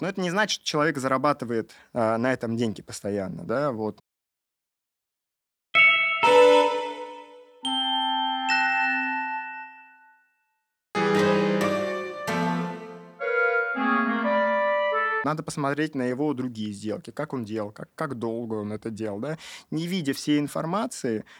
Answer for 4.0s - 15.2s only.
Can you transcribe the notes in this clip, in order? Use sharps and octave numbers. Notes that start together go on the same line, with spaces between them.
E5 C#7 F7
D4 A4 B4 A#5
C4 A5 G7
F#6 A#6 E7
E3 G3 G#4
D#4 B4 C5
F#4 D5 D6
F3 A3 B3
A#4 B4 C#5 F5
A3 A#3 C4 C#4 G#4
A3 A#3
D5 B5
A4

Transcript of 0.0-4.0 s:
Но это не значит, что человек зарабатывает а, на этом деньги постоянно, да, вот.